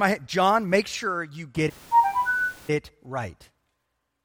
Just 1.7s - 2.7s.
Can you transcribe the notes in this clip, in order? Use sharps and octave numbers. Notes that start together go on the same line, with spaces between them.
A#5
G5
B5
F#6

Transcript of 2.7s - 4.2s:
it right.